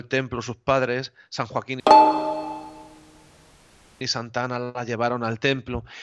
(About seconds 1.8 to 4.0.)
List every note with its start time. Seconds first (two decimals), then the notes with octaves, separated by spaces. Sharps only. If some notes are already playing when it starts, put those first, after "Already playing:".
1.87 D#3 A5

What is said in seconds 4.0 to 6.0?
y Santana, la llevaron al templo